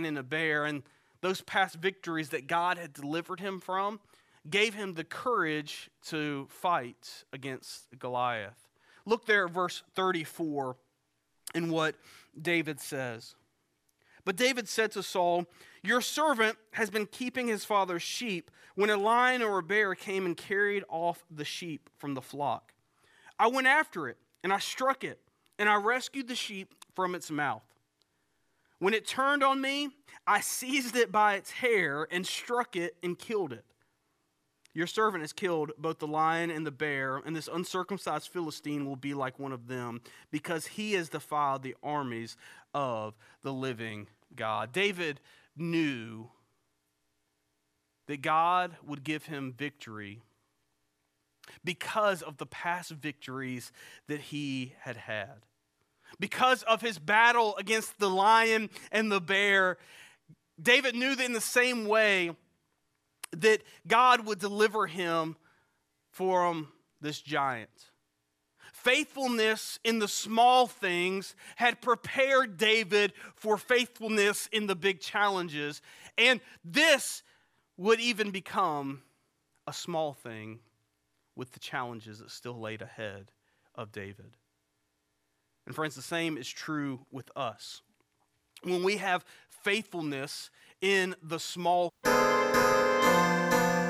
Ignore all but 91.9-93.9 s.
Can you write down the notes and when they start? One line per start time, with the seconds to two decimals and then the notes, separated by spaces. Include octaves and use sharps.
92.05 D3 G#3 B3 C5
92.54 D3 G#3 B3 C5
93.02 F3 B3 D4
93.51 F3 B3 D4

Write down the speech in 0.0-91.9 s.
and a bear, and those past victories that God had delivered him from gave him the courage to fight against Goliath. Look there at verse 34 in what David says. But David said to Saul, Your servant has been keeping his father's sheep when a lion or a bear came and carried off the sheep from the flock. I went after it, and I struck it, and I rescued the sheep from its mouth. When it turned on me, I seized it by its hair and struck it and killed it. Your servant has killed both the lion and the bear, and this uncircumcised Philistine will be like one of them, because he has defiled the armies of the living God. David knew that God would give him victory because of the past victories that he had had. Because of his battle against the lion and the bear, David knew that in the same way, that God would deliver him from this giant. Faithfulness in the small things had prepared David for faithfulness in the big challenges. And this would even become a small thing with the challenges that still laid ahead of David. And friends, the same is true with us. When we have faithfulness in the small